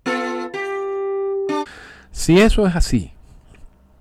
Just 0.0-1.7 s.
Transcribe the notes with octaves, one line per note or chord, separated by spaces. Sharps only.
B3 F4 A4
G4
D4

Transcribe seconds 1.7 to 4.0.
Si eso es así,